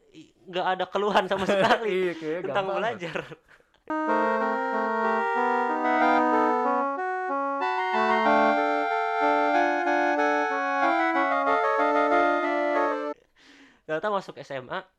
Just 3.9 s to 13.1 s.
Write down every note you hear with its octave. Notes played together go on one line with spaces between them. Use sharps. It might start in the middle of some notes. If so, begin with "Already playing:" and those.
Already playing: D#4
A3 A#4 C5
C4 A#4
A3
G4
B3
D#4
E5 F#5
B3 F5 G5
A4
C#4
F#4
C#4
F#4 A5 B5
A#5 C6
A3 A5 B5
A#5 C6
D4 F5 G5
A4
A4
D4
F4 F#5 G#5
D4 F#5 G#5
A4 F#5 G#5
C#4
E4 F5 G5
E5 F#5
C#4 E5 F#5
D#5 F5
A4 D#5 F5
C#5 D#5
D4 D#5 F5
D#5 F5
F4 D#5 F5
D4 D5 E5
A4 C#5 D#5
C5 D5